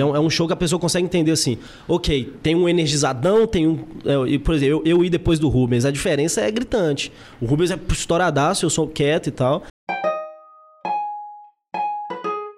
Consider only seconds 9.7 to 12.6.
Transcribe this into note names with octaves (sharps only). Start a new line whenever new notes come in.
G5
D#5
G#5
G#5
B4
G#4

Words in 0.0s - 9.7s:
É um, é um show que a pessoa consegue entender assim. Ok, tem um energizadão, tem um. é, por exemplo, eu, eu ir depois do Rubens, a diferença é gritante. O Rubens é estouradaço, eu sou quieto e tal.